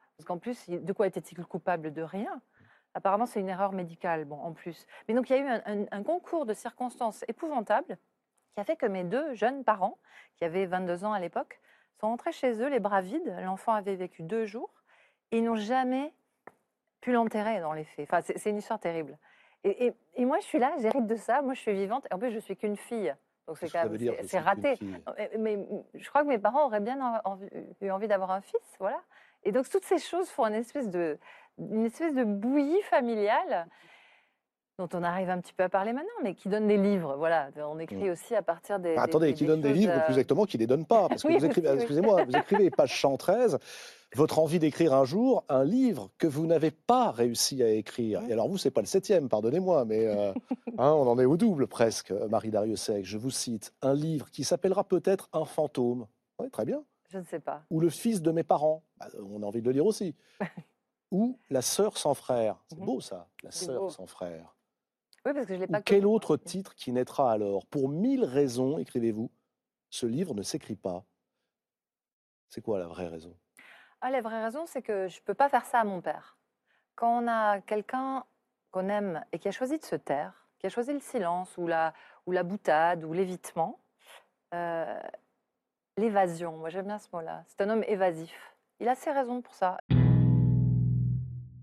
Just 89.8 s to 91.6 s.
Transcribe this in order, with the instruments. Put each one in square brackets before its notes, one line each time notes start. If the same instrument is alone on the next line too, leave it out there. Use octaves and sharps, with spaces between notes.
[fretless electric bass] B1 E2 B2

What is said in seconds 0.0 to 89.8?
Parce qu'en plus, de quoi était-il coupable De rien? Apparemment, c'est une erreur médicale, bon, en plus. Mais donc, il y a eu un concours de circonstances épouvantables qui a fait que mes deux jeunes parents, qui avaient 22 ans à l'époque, sont rentrés chez eux, les bras vides. L'enfant avait vécu deux jours et ils n'ont jamais pu l'enterrer dans les faits. Enfin, c'est une histoire terrible. Et, et- et moi, je suis là, j'hérite de ça. Moi, je suis vivante. Et en plus, je suis qu'une fille. Donc, c'est raté. Mais, mais je crois que mes parents auraient bien en- eu envie d'avoir un fils, voilà. Et donc toutes ces choses font une espèce de, une espèce de bouillie familiale dont on arrive un petit peu à parler maintenant, mais qui donne des livres, voilà. On écrit Mm. aussi à partir des. Bah, attendez, des- qui des donne des livres, euh, plus exactement, qui les donne pas. Parce que Oui, vous écrivez, oui. excusez-moi, vous écrivez page 113, votre envie d'écrire un jour un livre que vous n'avez pas réussi à écrire. Et alors vous, c'est pas le septième, pardonnez-moi, mais euh, hein, on en est au double presque, Marie Dariussec. Je vous cite un livre qui s'appellera peut-être Un fantôme. Oui, très bien. Je ne sais pas. Ou Le fils de mes parents. Bah, on a envie de le lire aussi. Ou La sœur sans frère. C'est Mhm. beau ça, La sœur sans frère. Oui, parce que je l'ai Ou pas. quel autre titre qui naîtra alors? Pour mille raisons, écrivez-vous, ce livre ne s'écrit pas. C'est quoi la vraie raison? Ah, la vraie raison, c'est que je ne peux pas faire ça à mon père. Quand on a quelqu'un qu'on aime et qui a choisi de se taire, qui a choisi le silence ou la, ou la boutade ou l'évitement, euh, l'évasion, moi j'aime bien ce mot-là, c'est un homme évasif. Il a ses raisons pour ça.